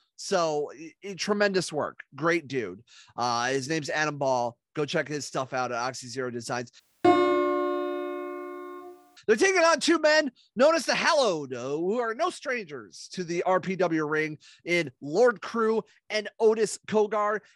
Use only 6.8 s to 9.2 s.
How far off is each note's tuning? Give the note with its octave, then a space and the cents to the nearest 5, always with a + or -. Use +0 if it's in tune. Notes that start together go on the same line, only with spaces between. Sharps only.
D4 +0 F4 +45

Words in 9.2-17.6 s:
They're taking on two men known as the Hallowed, who are no strangers to the RPW ring in Lord Crewe and Otis Cogar.